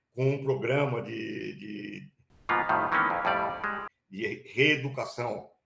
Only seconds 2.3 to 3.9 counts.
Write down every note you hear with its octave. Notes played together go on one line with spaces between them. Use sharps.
G#2 B2 F3 A#3 B3 F4
F2 A2 D#3 F3 G3
D#3 E3 G#3 A#3 B3 C#4
F2
F2 A2 G3 D5
G3 G#3